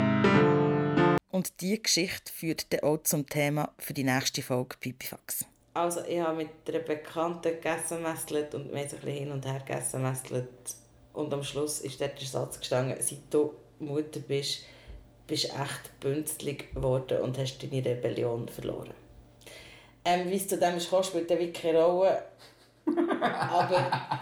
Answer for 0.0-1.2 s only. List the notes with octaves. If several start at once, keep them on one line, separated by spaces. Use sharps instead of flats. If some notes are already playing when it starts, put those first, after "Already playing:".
Already playing: G#2 C3
G3
D3 F3
D3 F3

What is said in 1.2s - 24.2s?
Und diese Geschichte führt dann auch zum Thema für die nächste Folge Pipifax. Also ich habe mit einer Bekannten gegessen und wir haben so ein bisschen hin und her gegessen. Und am Schluss ist dort der Satz gestanden, seit du Mutter bist, bist du echt bünzlig geworden und hast deine Rebellion verloren. Ähm, wie es zu dem ist, spielt wirklich keine Rolle. Aber